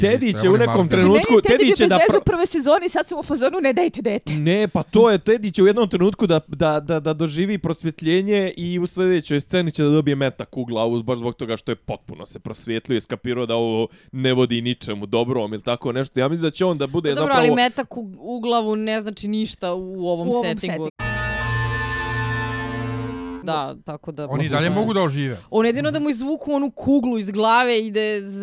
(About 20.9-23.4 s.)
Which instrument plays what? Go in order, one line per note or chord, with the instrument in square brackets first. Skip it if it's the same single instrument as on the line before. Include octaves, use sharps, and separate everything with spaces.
[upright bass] A1 D#2 [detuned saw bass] A#2 [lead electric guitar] G#4 D#5 [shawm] A5
[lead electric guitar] C4 A4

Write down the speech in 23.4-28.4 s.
da, tako da... Oni dalje mogu da ožive. On jedino da mu izvuku onu kuglu iz glave i ide